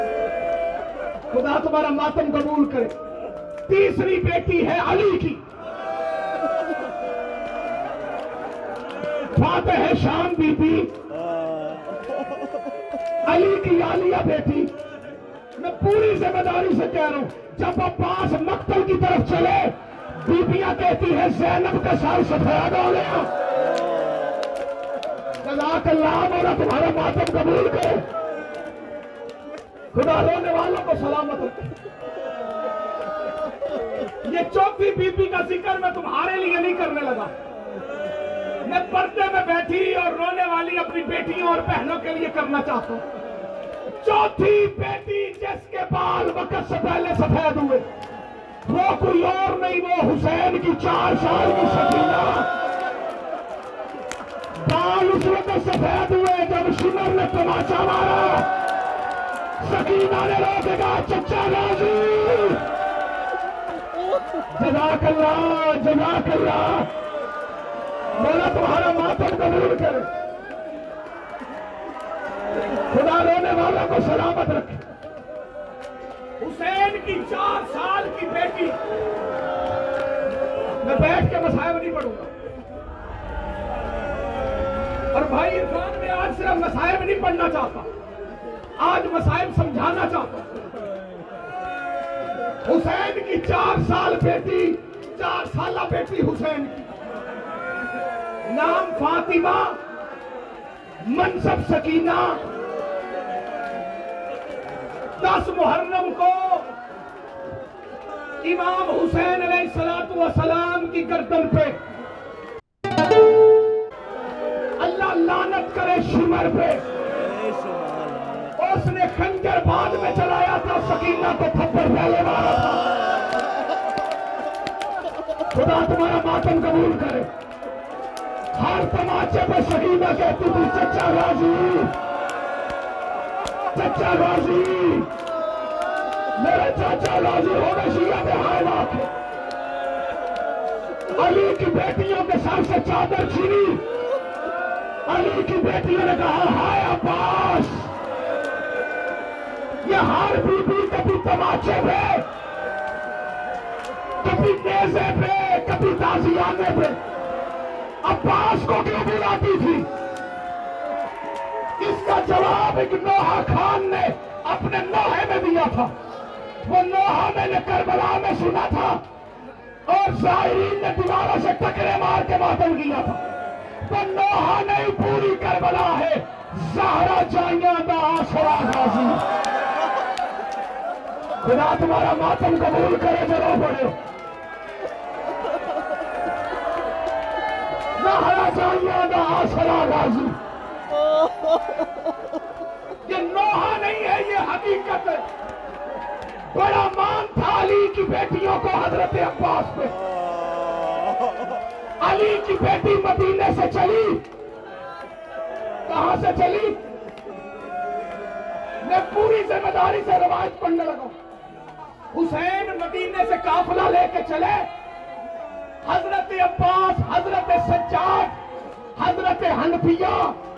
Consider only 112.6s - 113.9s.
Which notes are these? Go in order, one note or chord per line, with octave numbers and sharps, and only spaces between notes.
G4
F#4
D#4
F#4
A4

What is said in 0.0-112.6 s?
خدا تمہارا ماتم قبول کرے۔ تیسری بیٹی ہے علی کی۔ فاتح ہے شام بی بی علی کی عالیہ بیٹی۔ میں پوری ذمہ داری سے کہہ رہا ہوں، جب عباس مقتل کی طرف چلے، بیبیاں کہتی ہے زینب کا سال سفید ہو گیا۔ جزاک اللہ مولا تمہارا ماتم قبول کرے۔ خدا رونے والوں کو سلامت رکھے۔ یہ چوتھی بی بی کا ذکر میں تمہارے لیے نہیں کرنے لگا۔ میں پردے میں بیٹھی اور رونے والی اپنی بیٹیوں اور بہنوں کے لیے کرنا چاہتا ہوں۔ چوتھی بیٹی جس کے بال وقت سے پہلے سفید ہوئے۔ وہ کوئی اور نہیں، وہ حسین کی چار سال کی سکینہ بال اس وقت سفید ہوئے جب شمر نے تماشا مارا۔ سکینہ نے روکے گا چچا راضی جزاک اللہ جزاک اللہ۔ مولا تمہارا ماتم قبول کرے۔ خدا رونے والوں کو سلامت رکھے۔ حسین کی چار سال کی بیٹی۔ میں بیٹھ کے مسائب نہیں پڑھوں گا۔ اور بھائی عرفان میں آج صرف مسائب نہیں پڑھنا چاہتا۔ آج مسائب سمجھانا چاہتا۔ حسین کی چار سال بیٹی، چار سالہ بیٹی حسین کی۔ نام فاطمہ، منصب سکینہ۔ دس محرم کو امام حسین علیہ السلام والسلام کی گردن پہ